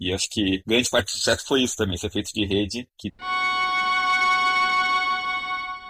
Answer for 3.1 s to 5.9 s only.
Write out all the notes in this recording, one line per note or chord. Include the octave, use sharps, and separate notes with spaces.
F#5 C#6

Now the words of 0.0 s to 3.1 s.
E acho que grande parte do sucesso foi isso também, ser feito de rede, que